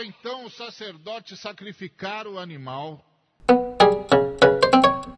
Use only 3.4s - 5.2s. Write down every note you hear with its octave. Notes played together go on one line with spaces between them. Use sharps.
B3
G3 G#4
C#3
C#3 B4
C5
C4
C#5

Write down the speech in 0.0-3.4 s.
então o sacerdote sacrificar o animal,